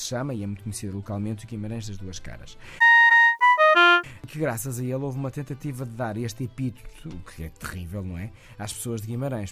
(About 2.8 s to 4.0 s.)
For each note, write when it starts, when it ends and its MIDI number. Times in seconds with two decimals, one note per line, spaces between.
2.81 3.10 82
3.11 3.29 82
3.42 3.53 83
3.59 3.72 75
3.75 3.96 65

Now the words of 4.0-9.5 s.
Que graças a ele houve uma tentativa de dar este epíteto, o que é terrível, não é? Às pessoas de Guimarães.